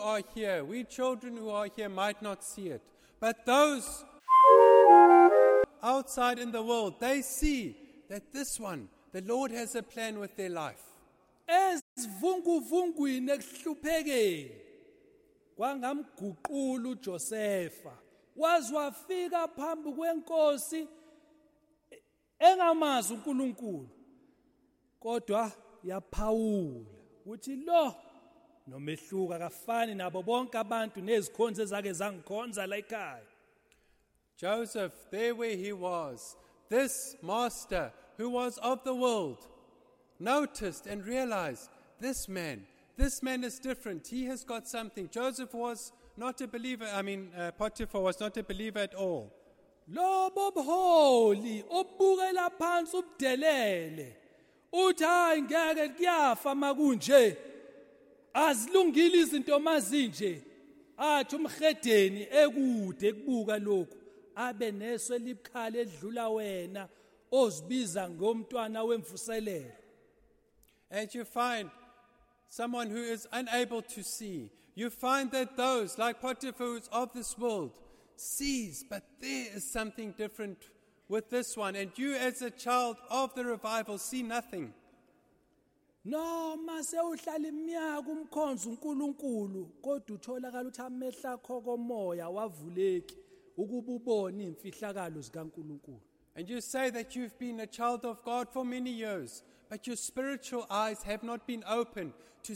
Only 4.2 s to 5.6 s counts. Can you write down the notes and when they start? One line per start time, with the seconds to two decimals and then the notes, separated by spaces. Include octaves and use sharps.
4.30 C6
4.44 G4 A#4 C#5
4.58 A#5
4.87 F4 G#5
5.10 G5
5.30 G#4 C5 D#5